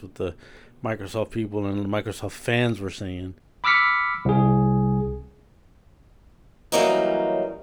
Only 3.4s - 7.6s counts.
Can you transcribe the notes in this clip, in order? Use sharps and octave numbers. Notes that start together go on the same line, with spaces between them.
B5 D6 E6 F6 B6 C#7
C2 G#4
E3 F#3 G3 A#3 C#4 D#4